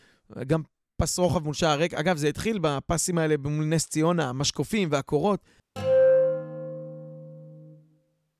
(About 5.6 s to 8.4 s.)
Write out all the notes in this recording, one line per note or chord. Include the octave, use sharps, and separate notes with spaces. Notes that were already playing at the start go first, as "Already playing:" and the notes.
D#3 A#3 C4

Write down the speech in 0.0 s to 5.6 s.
וגם פס רוחב מול שער ריק. אגב, זה התחיל בפסים האלה מול נס ציונה, המשקופים והקורות.